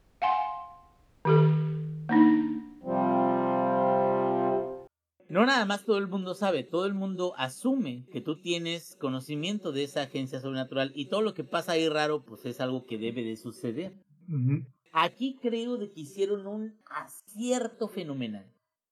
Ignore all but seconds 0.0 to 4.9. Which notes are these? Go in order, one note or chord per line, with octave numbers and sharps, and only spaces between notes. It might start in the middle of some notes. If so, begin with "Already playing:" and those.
F5 F#5 G#5 C6
D#3 G4 A4
A#3 D4 D#4
C3 F3 G3 C4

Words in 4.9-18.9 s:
no nada más todo el mundo sabe, todo el mundo asume que tú tienes conocimiento de esa agencia sobrenatural y todo lo que pasa ahí raro, pues es algo que debe de suceder. Aquí creo de que hicieron un acierto fenomenal.